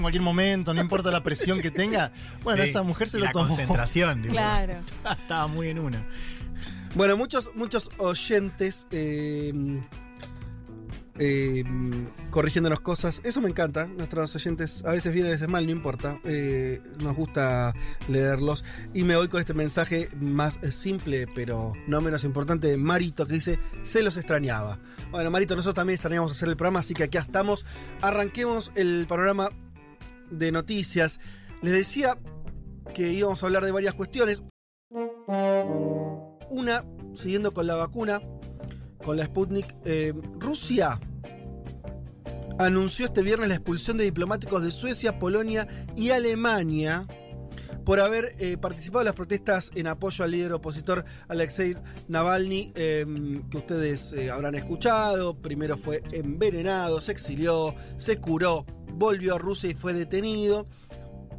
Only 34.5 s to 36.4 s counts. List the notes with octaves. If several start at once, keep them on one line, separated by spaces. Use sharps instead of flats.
A#3
G3
G2 D#3